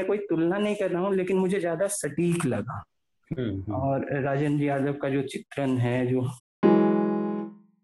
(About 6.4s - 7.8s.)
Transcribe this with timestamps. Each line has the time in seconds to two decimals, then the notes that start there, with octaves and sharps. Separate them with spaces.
6.63 E3 F#3 G#3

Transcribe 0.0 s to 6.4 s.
कोई तुलना नहीं कर रहा हूँ लेकिन मुझे ज़्यादा सटीक लगा हम्म, हम्म। और राजेंद्र यादव का जो चित्रण है जो